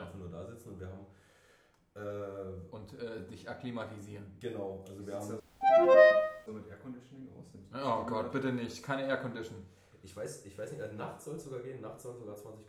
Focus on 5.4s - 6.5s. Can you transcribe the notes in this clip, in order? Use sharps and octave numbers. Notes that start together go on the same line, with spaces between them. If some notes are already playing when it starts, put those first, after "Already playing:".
G5
E5
F4
C5
D#5